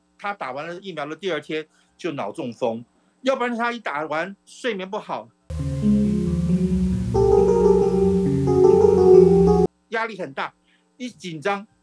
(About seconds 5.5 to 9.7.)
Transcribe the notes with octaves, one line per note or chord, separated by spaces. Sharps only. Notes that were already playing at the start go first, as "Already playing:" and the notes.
Already playing: D#2 C5
C#3
G#3
F3
D#2
F#3
C2
A#2
C2 G4 A4
G#4 A#4
F#3
G#4 A#4
C2
G4 A4
F#3 G4
F2
C#3
F2 F#4 G#4
G4 A4
F#3
G#4 A#4
F2
F#4 G#4
F3 G4
D2
F#4 G#4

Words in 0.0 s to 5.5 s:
他打完了疫苗的第二天就脑中风，要不然他一打完睡眠不好，